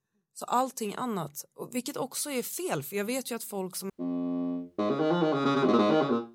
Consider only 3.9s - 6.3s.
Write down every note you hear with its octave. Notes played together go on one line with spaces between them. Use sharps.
F2
G#2
C#3
D#3
F3
D#3
C#3
C#3
C#3
F2
G#2
A#2
G#2
D#3
C#3
A#2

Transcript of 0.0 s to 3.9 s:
Så allting annat, och vilket också är fel för jag vet ju att folk som